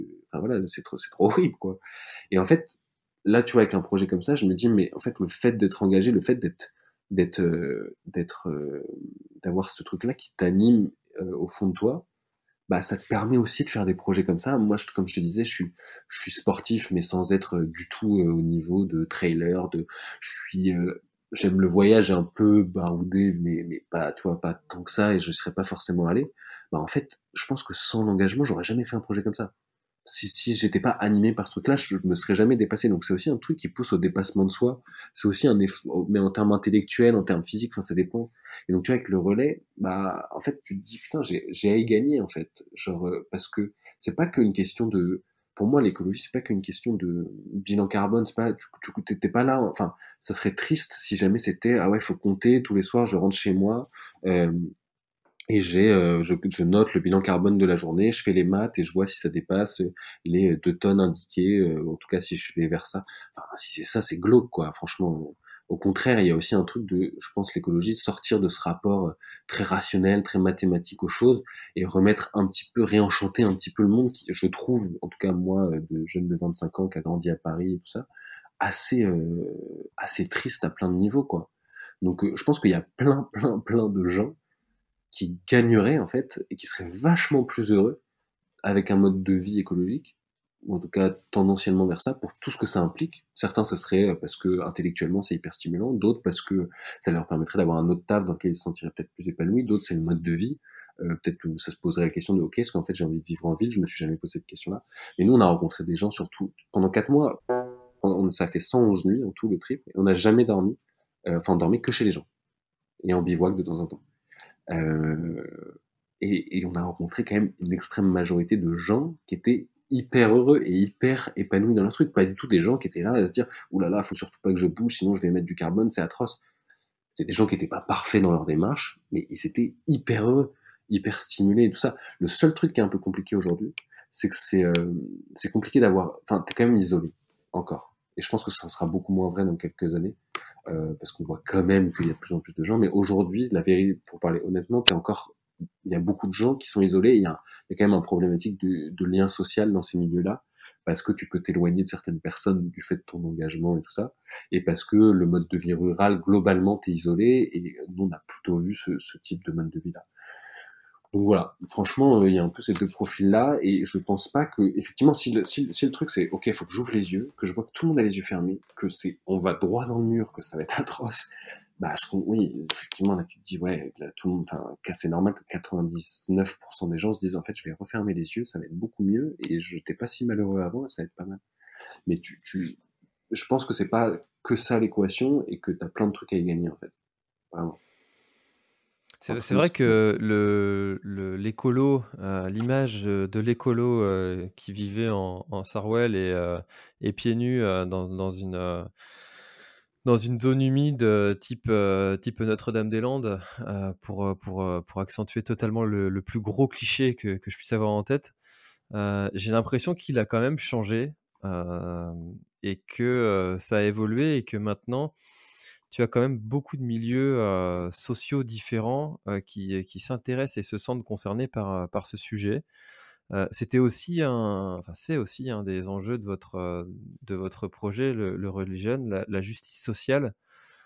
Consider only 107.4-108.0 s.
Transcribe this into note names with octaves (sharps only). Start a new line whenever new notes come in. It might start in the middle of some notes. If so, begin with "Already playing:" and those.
B2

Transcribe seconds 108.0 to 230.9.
On, ça fait 111 nuits en tout le trip, et on n'a jamais dormi. Euh, enfin, on dormait que chez les gens et en bivouac de temps en temps. Euh, et, et, on a rencontré quand même une extrême majorité de gens qui étaient hyper heureux et hyper épanouis dans leur truc. Pas du tout des gens qui étaient là à se dire oulala, là là, faut surtout pas que je bouge, sinon je vais mettre du carbone, c'est atroce. C'est des gens qui étaient pas parfaits dans leur démarche, mais ils étaient hyper heureux, hyper stimulés et tout ça. Le seul truc qui est un peu compliqué aujourd'hui, c'est que c'est euh, compliqué d'avoir. Enfin, t'es quand même isolé encore. Et je pense que ça sera beaucoup moins vrai dans quelques années, euh, parce qu'on voit quand même qu'il y a de plus en plus de gens. Mais aujourd'hui, la vérité, pour parler honnêtement, t'es encore il y a beaucoup de gens qui sont isolés. Il y a, y quand même un problématique de, de lien social dans ces milieux-là, parce que tu peux t'éloigner de certaines personnes du fait de ton engagement et tout ça, et parce que le mode de vie rural, globalement, t'es isolé, et nous, on a plutôt vu ce, ce type de mode de vie-là. Donc voilà, franchement, euh, il y a un peu ces deux profils-là, et je pense pas que, effectivement, si le, si, le truc c'est, ok, il faut que j'ouvre les yeux, que je vois que tout le monde a les yeux fermés, que c'est, on va droit dans le mur, que ça va être atroce, bah, je, oui, effectivement, là, tu te dis, ouais, là, tout le monde, enfin, c'est normal que 99% des gens se disent, en fait, je vais refermer les yeux, ça va être beaucoup mieux, et je n'étais pas si malheureux avant, ça va être pas mal. Mais tu, tu, je pense que c'est pas que ça l'équation, et que tu as plein de trucs à y gagner, en fait. Vraiment. C'est vrai que le l'écolo, euh, l'image de l'écolo euh, qui vivait en, en Sarwell et, euh, et pieds nus dans, dans une dans une zone humide type, type Notre-Dame-des-Landes pour, pour, pour accentuer totalement le, plus gros cliché que, que, je puisse avoir en tête. J'ai l'impression qu'il a quand même changé et que ça a évolué et que maintenant tu as quand même beaucoup de milieux sociaux différents qui, qui s'intéressent et se sentent concernés par, par ce sujet c'était aussi un, enfin c'est aussi un des enjeux de votre de votre projet, le, le Religion, la, justice sociale